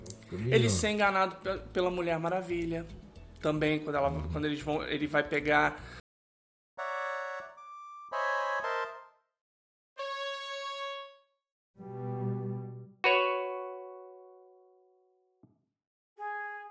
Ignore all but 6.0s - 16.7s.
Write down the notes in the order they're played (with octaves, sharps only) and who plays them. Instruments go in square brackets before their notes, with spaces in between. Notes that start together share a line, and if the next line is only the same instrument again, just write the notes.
[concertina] C#5 D5 E5 F#5 A#5
D6
C5 C#5 D#5 E5 G#5 B5
A#4 C5 D#5 E5 A5 C6
[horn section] C#5
[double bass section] B2 G3
[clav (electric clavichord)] F#4 B4 C#5
[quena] G#4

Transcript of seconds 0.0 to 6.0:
Ele ser enganado pe- pela Mulher Maravilha. Também, quando, ela, quando eles vão. Ele vai pegar.